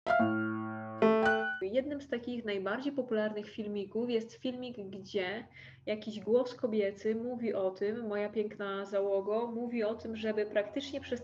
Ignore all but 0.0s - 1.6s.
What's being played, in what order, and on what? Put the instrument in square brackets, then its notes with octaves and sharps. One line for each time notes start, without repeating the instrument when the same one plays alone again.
[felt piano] E5 F5 F6
A2
[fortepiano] A3
[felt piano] G5 F#6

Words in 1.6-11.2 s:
I jednym z takich najbardziej popularnych filmików jest filmik, gdzie jakiś głos kobiecy mówi o tym, moja piękna załogo, mówi o tym, żeby praktycznie przez